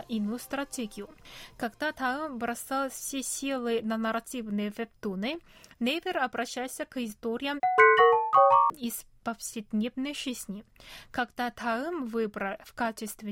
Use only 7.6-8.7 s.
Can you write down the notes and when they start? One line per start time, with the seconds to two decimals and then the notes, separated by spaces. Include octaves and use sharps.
7.63 F#5
7.78 A4 C6 F#6 G6 B6 C#7
7.97 A#4 F#5 C#6 A#6 F#7
8.12 A5
8.33 C#5 G5 C#6 D#6
8.51 A#5 C#6 D6